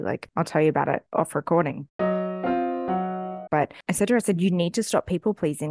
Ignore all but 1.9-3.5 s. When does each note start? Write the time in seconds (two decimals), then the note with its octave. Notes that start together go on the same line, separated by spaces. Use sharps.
1.99 F#3 D#5
2.43 C4 F4 C5 F5
2.88 F#3 F#5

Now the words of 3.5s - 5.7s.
But I said to her, I said, you need to stop people pleasing.